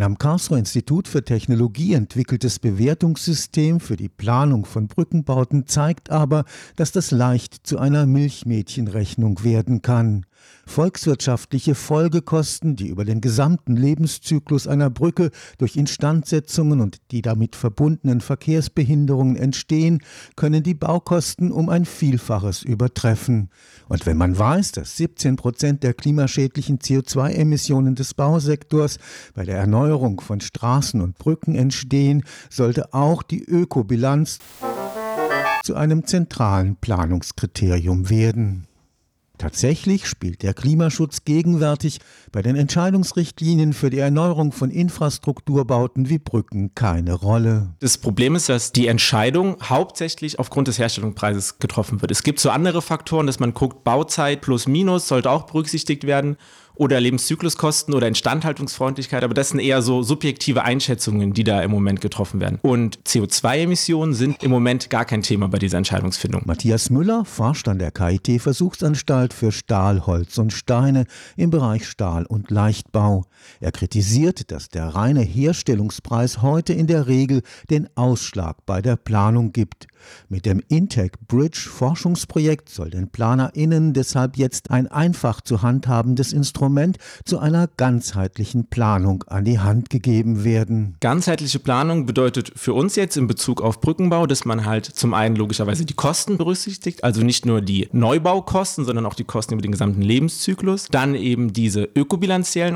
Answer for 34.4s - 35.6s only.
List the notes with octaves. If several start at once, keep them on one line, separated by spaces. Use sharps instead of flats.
A#2 C4
C3 G3
A3
D#3 F#4
C#3 D5 E5 G6
G#5 A5 C#6 D6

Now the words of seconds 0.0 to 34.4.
am Karlsruher Institut für Technologie entwickeltes Bewertungssystem für die Planung von Brückenbauten zeigt aber, dass das leicht zu einer Milchmädchenrechnung werden kann. Volkswirtschaftliche Folgekosten, die über den gesamten Lebenszyklus einer Brücke durch Instandsetzungen und die damit verbundenen Verkehrsbehinderungen entstehen, können die Baukosten um ein Vielfaches übertreffen. Und wenn man weiß, dass 17 Prozent der klimaschädlichen CO2-Emissionen des Bausektors bei der Erneuerung von Straßen und Brücken entstehen, sollte auch die Ökobilanz